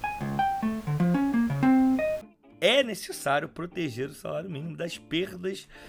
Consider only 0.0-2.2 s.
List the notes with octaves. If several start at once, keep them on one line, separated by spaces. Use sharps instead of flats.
G#5
C#2
G5
A3
D3
F3
C#4
A#3
C#3
C4
D#5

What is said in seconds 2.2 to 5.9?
é necessário proteger o salário mínimo das perdas